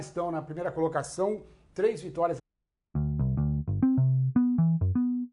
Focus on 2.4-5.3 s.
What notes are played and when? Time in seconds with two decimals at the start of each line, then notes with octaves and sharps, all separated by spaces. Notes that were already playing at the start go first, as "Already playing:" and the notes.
2.95 D2
3.19 C2
3.37 D2
3.68 G1
3.83 C4
3.97 C3
4.36 B3
4.58 E3
4.81 F#2
4.95 B3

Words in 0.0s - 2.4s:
estão na primeira colocação três vitórias